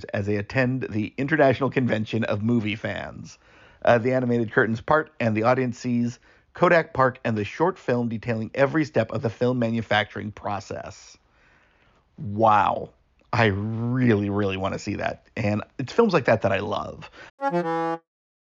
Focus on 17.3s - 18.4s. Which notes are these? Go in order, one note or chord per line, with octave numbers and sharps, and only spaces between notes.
C#4
F3
E3